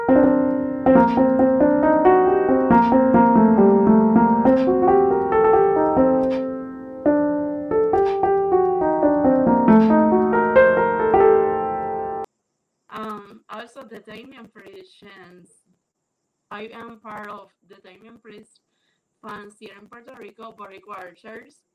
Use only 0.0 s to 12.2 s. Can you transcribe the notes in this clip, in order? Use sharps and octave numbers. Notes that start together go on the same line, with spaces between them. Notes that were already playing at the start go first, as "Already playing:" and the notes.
Already playing: A#4
C4
D4
C4
C4
A#3
C4
C4
D4
D#4
F#4
G4
C4
A#3
C4
A#3
A3
G3
A3
A#3
C4
F#4
F#4
G4
A#4
A4
A4
G4
D#4
C4
D4
A4
G4
G4
F#4
D#4
D4
C4
A#3
A3
D#4
F#4
A#4
C5
A#4
A4
G4
A4